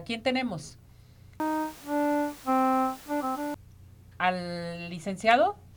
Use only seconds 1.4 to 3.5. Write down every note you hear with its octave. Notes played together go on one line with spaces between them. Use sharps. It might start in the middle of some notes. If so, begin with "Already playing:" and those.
Already playing: D#4
D4
C4
D4
C4
D4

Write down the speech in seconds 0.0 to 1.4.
¿A quién tenemos?